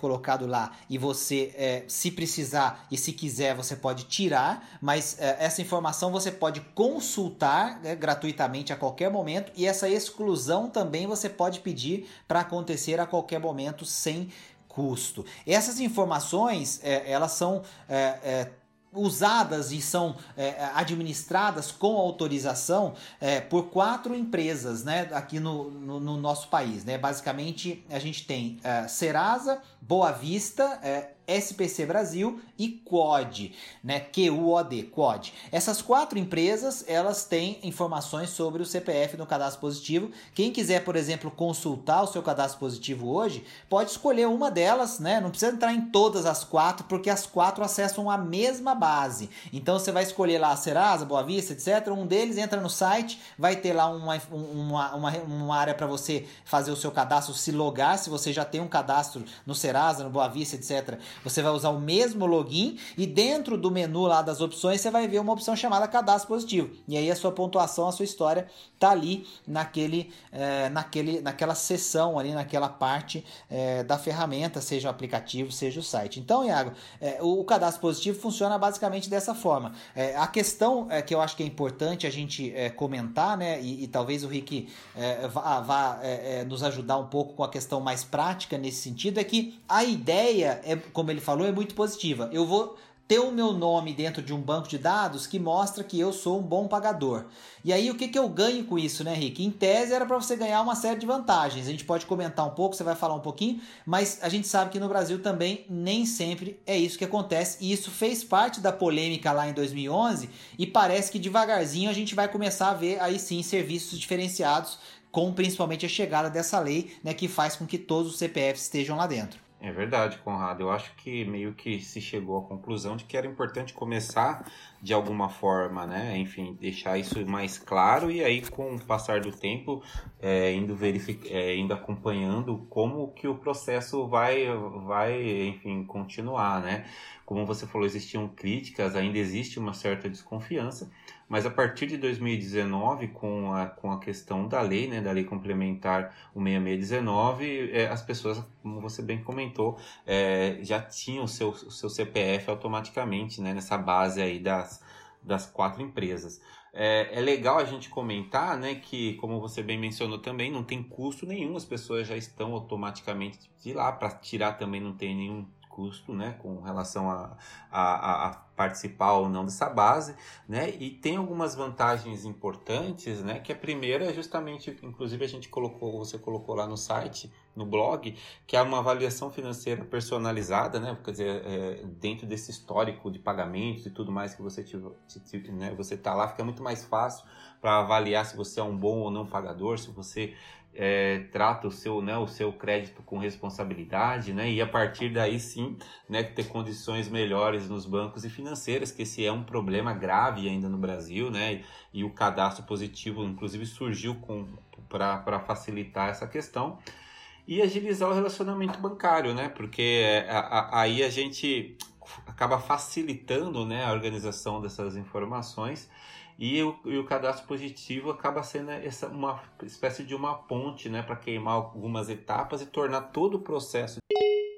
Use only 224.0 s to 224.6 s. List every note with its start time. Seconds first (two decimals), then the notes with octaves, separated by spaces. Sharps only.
224.11 G#4
224.16 F#5
224.21 G#4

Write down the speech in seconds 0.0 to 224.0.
colocado lá e você, é, se precisar e se quiser, você pode tirar, mas é, essa informação você pode consultar né, gratuitamente a qualquer momento e essa exclusão também você pode pedir para acontecer a qualquer momento sem custo. Essas informações, elas são usadas e são é, administradas com autorização é, por quatro empresas né, aqui no, no, no, nosso país. Né? Basicamente, a gente tem é, Serasa, Boa Vista, é, SPC Brasil e Quad, né? QUOD, Quad. Essas quatro empresas, elas têm informações sobre o CPF no cadastro positivo. Quem quiser, por exemplo, consultar o seu cadastro positivo hoje, pode escolher uma delas, né? Não precisa entrar em todas as quatro, porque as quatro acessam a mesma base. Então você vai escolher lá a Serasa, Boa Vista, etc. Um deles entra no site, vai ter lá uma, uma, uma, uma área para você fazer o seu cadastro, se logar, se você já tem um cadastro no Serasa, no Boa Vista, etc você vai usar o mesmo login e dentro do menu lá das opções você vai ver uma opção chamada cadastro positivo. E aí a sua pontuação, a sua história tá ali naquele, é, naquele, naquela seção ali, naquela parte é, da ferramenta, seja o aplicativo, seja o site. Então, Iago, é, o, o, cadastro positivo funciona basicamente dessa forma. É, a questão é, que eu acho que é importante a gente é, comentar, né, e, e, talvez o Rick vá, vá nos ajudar um pouco com a questão mais prática nesse sentido, é que a ideia, é, como ele falou, é muito positiva. Eu vou ter o meu nome dentro de um banco de dados que mostra que eu sou um bom pagador. E aí o que, que eu ganho com isso, né, Rick? Em tese era para você ganhar uma série de vantagens. A gente pode comentar um pouco, você vai falar um pouquinho, mas a gente sabe que no Brasil também nem sempre é isso que acontece. E isso fez parte da polêmica lá em 2011 e parece que devagarzinho a gente vai começar a ver aí sim serviços diferenciados com principalmente a chegada dessa lei, né, que faz com que todos os CPFs estejam lá dentro. É verdade, Conrado. Eu acho que meio que se chegou à conclusão de que era importante começar de alguma forma, né? Enfim, deixar isso mais claro e aí com o passar do tempo, é, indo. É, indo acompanhando como que o processo vai, vai, enfim, continuar, né? Como você falou, existiam críticas, ainda existe uma certa desconfiança, mas a partir de 2019, com a, com a questão da lei, né, da lei complementar 6619, é, as pessoas, como você bem comentou, é, já tinham o seu, o seu CPF automaticamente né, nessa base aí das, das quatro empresas. É, é, legal a gente comentar, né, que como você bem mencionou também, não tem custo nenhum, as pessoas já estão automaticamente de lá para tirar também não tem nenhum custo, né, com relação a, a, a, participar ou não dessa base, né, e tem algumas vantagens importantes, né, que a primeira é justamente, inclusive a gente colocou, você colocou lá no site, no blog, que é uma avaliação financeira personalizada, né, quer dizer, é, dentro desse histórico de pagamentos e tudo mais que você tiver, né, você tá lá, fica muito mais fácil para avaliar se você é um bom ou não pagador, se você é, trata o seu, né, o seu crédito com responsabilidade, né, e a partir daí sim, né, ter condições melhores nos bancos e financeiras, que esse é um problema grave ainda no Brasil, né, e, e o cadastro positivo, inclusive, surgiu para facilitar essa questão e agilizar o relacionamento bancário, né, porque é, a, a, aí a gente acaba facilitando, né, a organização dessas informações e o, e o cadastro positivo acaba sendo essa, uma espécie de uma ponte né, para queimar algumas etapas e tornar todo o processo